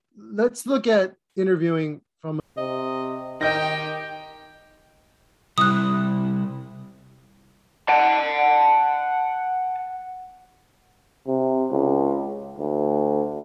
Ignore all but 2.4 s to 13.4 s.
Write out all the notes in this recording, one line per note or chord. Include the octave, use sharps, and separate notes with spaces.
C3 D#5
D#3 D#4 G4 D#5 G5 G6 A#6
C3 G3 E4 D#6 F#6
F#5 A5
C3
C#2
D2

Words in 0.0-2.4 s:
let's look at interviewing from